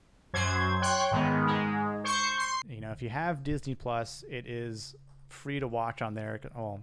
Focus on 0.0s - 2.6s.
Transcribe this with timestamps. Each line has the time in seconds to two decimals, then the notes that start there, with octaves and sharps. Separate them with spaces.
0.33 F#2 F#3 C5 G#6
0.82 C#5 G5 C6 F#6
1.11 G#2 D#3 G#3 B3
1.47 G#2 G#3
2.04 C5 C#6 G6
2.38 C6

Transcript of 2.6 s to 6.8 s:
You know, if you have Disney Plus, it is free to watch on there. Oh,